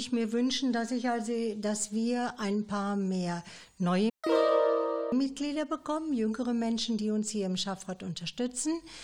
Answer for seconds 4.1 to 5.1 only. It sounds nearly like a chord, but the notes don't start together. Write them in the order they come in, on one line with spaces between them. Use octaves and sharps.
D#5 E4 A#4 C5 D5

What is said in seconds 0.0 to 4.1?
ich mir wünschen, dass ich also, dass wir ein paar mehr neue